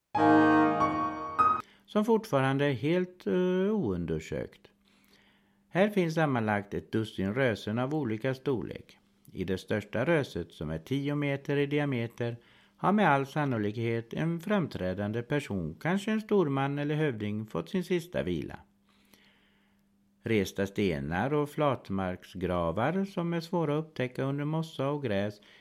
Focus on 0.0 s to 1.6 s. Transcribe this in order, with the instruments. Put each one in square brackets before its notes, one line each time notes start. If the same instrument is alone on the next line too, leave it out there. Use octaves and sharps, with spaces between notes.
[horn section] G#2 D#3 A#3 D#4 [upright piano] G#5
[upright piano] C#6
D#6